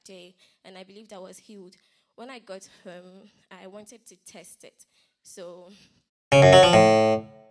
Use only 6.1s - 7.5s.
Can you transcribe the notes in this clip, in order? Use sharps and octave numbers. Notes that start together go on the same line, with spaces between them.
C#3
F#2
F#3
F3
A2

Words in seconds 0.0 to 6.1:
day, and I believed I was healed. When I got home, I wanted to test it. So